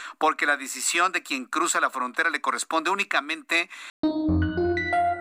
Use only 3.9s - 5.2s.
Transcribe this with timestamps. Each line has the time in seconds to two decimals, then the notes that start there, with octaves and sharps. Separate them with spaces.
4.03 D#4
4.29 F2
4.42 F#6
4.57 F4
4.77 B6
4.93 F5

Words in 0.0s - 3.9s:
porque la decisión de quien cruza la frontera le corresponde únicamente